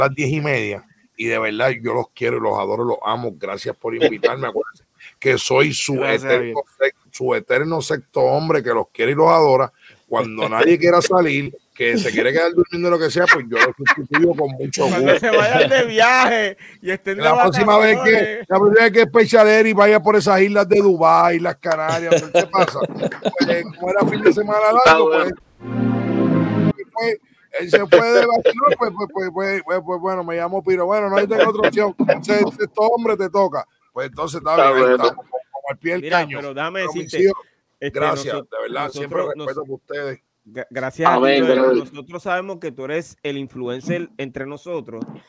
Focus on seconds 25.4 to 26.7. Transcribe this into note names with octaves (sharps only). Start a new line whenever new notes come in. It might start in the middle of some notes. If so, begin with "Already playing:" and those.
A#2 G3 C4 F4
E4
A2 E3 G#3 C4 D#4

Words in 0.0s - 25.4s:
las diez y media. Y de verdad, yo los quiero y los adoro, los amo. Gracias por invitarme. Acuérdense que soy su eterno, su eterno sexto hombre que los quiere y los adora. Cuando nadie quiera salir, que se quiere quedar durmiendo lo que sea, pues yo lo sustituyo con mucho Cuando gusto. se vayan de viaje y estén de La próxima vez que la próxima vez que y vaya por esas islas de Dubái, las Canarias, ¿qué pasa? Pues, como era fin de semana largo, pues él